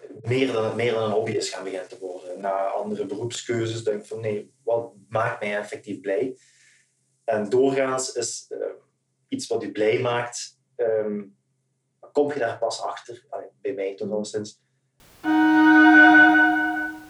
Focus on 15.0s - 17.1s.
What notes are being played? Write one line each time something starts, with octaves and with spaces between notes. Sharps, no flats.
D#4 F#5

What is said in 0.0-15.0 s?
meer, dan, meer een hobby is gaan beginnen te worden. Na andere beroepskeuzes denk ik van nee, wat maakt mij effectief blij? En doorgaans is uh, iets wat je blij maakt, um, kom je daar pas achter, bij mij toch alleszins,